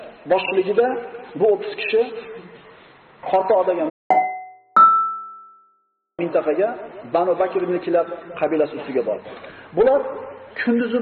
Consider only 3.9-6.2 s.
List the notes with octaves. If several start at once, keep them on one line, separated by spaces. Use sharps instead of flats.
F#5
E6